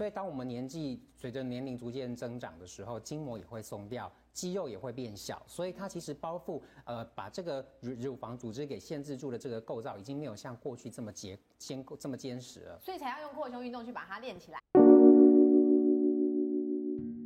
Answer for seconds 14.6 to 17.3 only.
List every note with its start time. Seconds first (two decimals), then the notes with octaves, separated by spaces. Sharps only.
14.75 A#3 D4 F#4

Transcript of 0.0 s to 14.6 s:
所以当我们年纪随着年龄逐渐增长的时候，筋膜也会松掉，肌肉也会变小，所以它其实包覆呃把这个乳乳房组织给限制住的这个构造，已经没有像过去这么结坚这么坚实了，所以才要用扩胸运动去把它练起来。